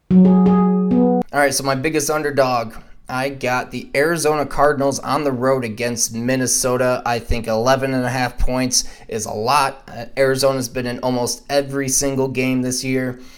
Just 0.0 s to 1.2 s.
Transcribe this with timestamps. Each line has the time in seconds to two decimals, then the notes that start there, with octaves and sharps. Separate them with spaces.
0.11 F#3
0.25 G#4
0.46 G#4
0.91 B3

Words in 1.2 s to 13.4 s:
All right, so my biggest underdog, I got the Arizona Cardinals on the road against Minnesota. I think 11 and a half points is a lot. Uh, Arizona's been in almost every single game this year.